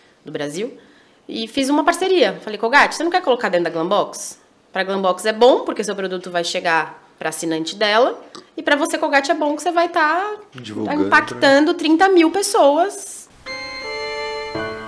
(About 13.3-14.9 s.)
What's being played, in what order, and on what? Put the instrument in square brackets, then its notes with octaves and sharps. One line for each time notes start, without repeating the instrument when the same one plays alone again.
[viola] C#4 [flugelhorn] C5 [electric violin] C7
[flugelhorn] A4 [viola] D5
[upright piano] A2 F#6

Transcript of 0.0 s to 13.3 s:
do Brasil, e fiz uma parceria. Falei, Colgate, você não quer colocar dentro da Glambox? Para Glambox é bom, porque seu produto vai chegar para assinante dela, e para você, Colgate, é bom que você vai estar Divulgando, impactando 30 mil pessoas